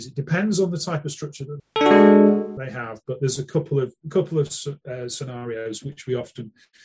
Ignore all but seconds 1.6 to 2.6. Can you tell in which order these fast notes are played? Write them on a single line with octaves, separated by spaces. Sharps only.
A4 D4 F#4 G#3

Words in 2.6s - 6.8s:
they have, but there's a couple of couple of uh, scenarios which we often